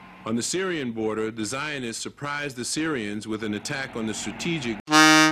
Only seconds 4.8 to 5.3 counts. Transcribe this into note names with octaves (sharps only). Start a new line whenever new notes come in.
D#3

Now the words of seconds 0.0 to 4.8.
on the Syrian border, the Zionists surprised the Syrians with an attack on the strategic